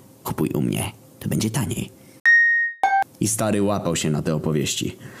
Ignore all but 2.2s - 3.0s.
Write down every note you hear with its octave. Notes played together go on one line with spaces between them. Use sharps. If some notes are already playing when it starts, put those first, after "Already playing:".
A#6
G5